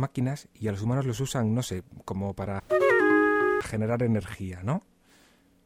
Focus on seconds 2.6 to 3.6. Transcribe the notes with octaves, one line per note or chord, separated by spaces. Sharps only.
F#4 D#5
G#4 C#5
F#4 A#4
D#4 G#4
D#4
F#4